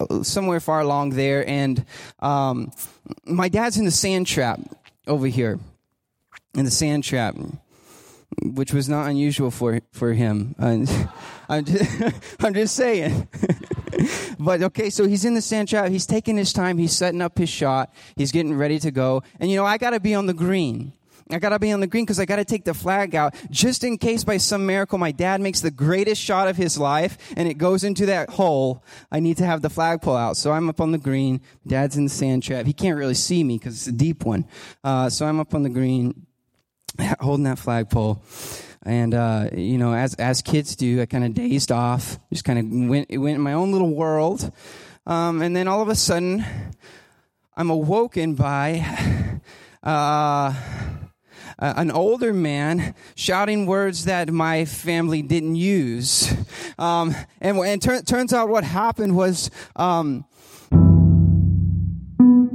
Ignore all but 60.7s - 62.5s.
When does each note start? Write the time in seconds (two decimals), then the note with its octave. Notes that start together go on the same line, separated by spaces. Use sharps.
60.72 C2 F#2 E3
62.20 B3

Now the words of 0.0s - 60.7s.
somewhere far along there, and um, my dad's in the sand trap over here, in the sand trap, which was not unusual for for him. I'm just, I'm just saying. but okay, so he's in the sand trap. He's taking his time. He's setting up his shot. He's getting ready to go. And you know, I got to be on the green. I gotta be on the green because I gotta take the flag out just in case by some miracle my dad makes the greatest shot of his life and it goes into that hole. I need to have the flag pull out. So I'm up on the green. Dad's in the sand trap. He can't really see me because it's a deep one. Uh, so I'm up on the green holding that flagpole. And, uh, you know, as, as kids do, I kind of dazed off, just kind of went, went in my own little world. Um, and then all of a sudden, I'm awoken by, uh, an older man shouting words that my family didn't use. Um, and, and tur- turns out what happened was, um,